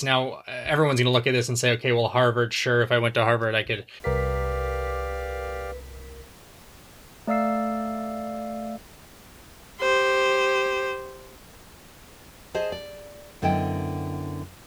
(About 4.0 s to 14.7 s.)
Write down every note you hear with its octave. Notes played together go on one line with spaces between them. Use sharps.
C2 G4 A#4 B4 D5 F5 B6
A3 D5 F5 E6 C7
G4 C5
G#4 C5 D#5 A5
D5
F#2 D3 B3 E4 D#5 G5